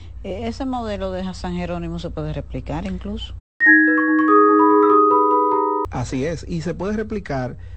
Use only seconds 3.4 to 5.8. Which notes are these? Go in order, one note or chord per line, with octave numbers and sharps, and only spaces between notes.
A#6
D#4 G#6
B4
C#6
D#4
C#6
G#4 D#6
D#4
B5
G#4
E6
G4 D#6
B4 B5
B4 B5
G4 A#5